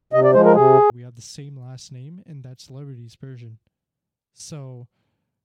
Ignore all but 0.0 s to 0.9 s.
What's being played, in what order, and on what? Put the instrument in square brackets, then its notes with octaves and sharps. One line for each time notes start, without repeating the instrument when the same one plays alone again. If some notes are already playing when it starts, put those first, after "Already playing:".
[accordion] C3 D#5
D5
F3 G#3 C5
A#4
C3 G#4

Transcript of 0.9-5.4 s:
We have the same last name, and that celebrity's Persian. So